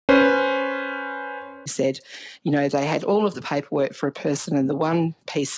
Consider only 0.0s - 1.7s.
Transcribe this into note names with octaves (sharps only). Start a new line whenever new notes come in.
C#4 B4 C5